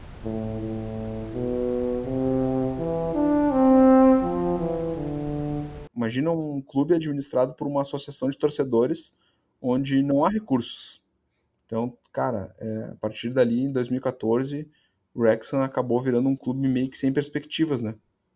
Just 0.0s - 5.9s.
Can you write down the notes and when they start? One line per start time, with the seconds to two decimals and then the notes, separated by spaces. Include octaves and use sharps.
0.25 A2
0.61 A2
1.34 B2
2.06 C3
2.79 E3
3.15 D4
3.51 C4
4.23 F3
4.59 E3
4.96 D3